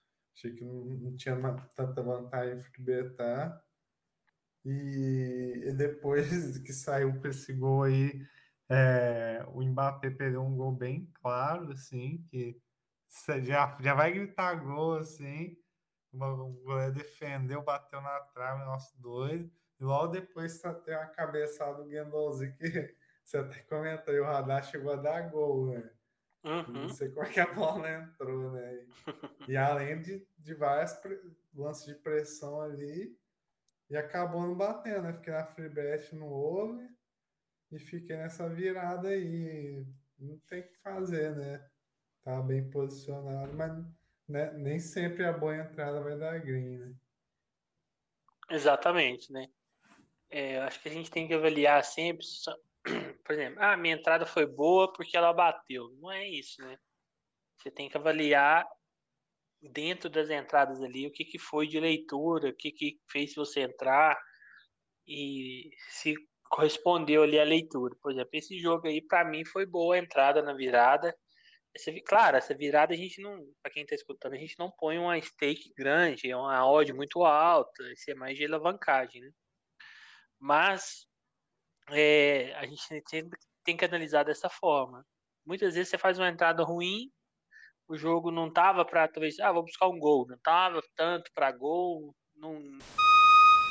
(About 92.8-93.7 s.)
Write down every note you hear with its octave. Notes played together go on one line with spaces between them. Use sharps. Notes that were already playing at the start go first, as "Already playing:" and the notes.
D#6